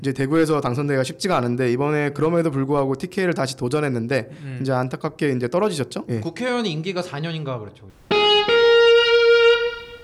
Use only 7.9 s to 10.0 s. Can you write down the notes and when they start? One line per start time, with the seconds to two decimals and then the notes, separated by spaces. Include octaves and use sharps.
8.12 G#4
8.49 A#4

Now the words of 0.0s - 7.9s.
이제 대구에서 당선되기가 쉽지가 않은데 이번에 그럼에도 불구하고 TK를 다시 도전했는데 음. 이제 안타깝게 이제 떨어지셨죠. 예. 국회의원이 임기가 4년인가 그렇죠.